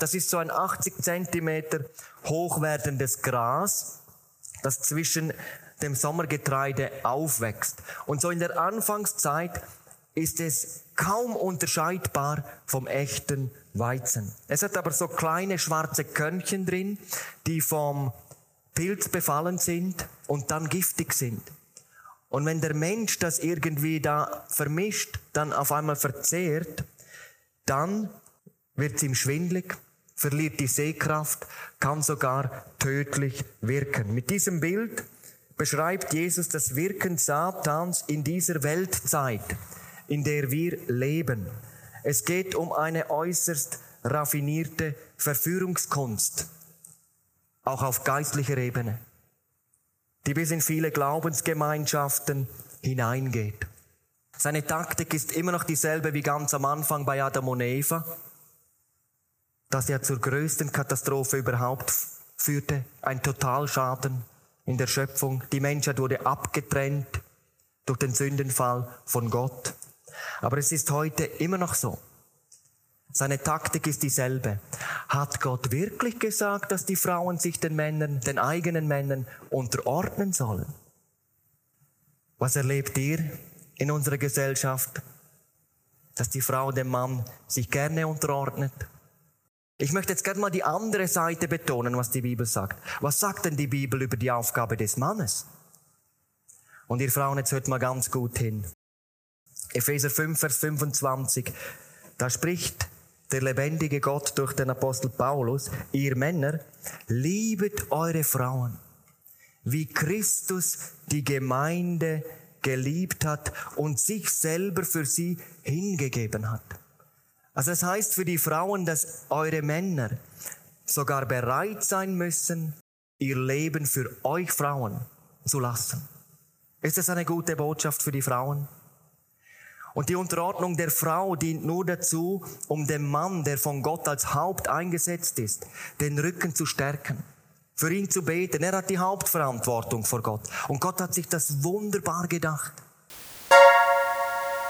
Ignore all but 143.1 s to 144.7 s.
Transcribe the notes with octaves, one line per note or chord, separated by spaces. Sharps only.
C#5 F5 A#5